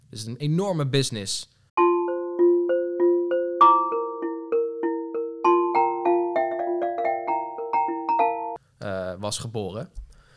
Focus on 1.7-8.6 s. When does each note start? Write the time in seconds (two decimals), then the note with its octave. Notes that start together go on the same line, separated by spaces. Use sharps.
1.77 F4 A5 C6
2.08 C5
2.39 F4
2.69 C5
3.00 F4
3.31 C5
3.61 E4 A#5 D6
3.92 A#4
4.22 E4
4.52 A#4
4.83 E4
5.14 A#4
5.44 F4 A5 C6
5.75 A#4 G5 A#5
6.05 F4 F5 A5
6.36 A#4 E5 G5
6.51 E5
6.59 D5 F5
6.67 F4
6.82 D5 F5
6.98 A#4 F5
7.04 E5 G5
7.28 E4 G5 A#5
7.58 A#4
7.73 G5 A#5
7.88 E4
8.09 A#5
8.19 A#4 F5 A5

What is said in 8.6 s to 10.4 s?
eh, was geboren.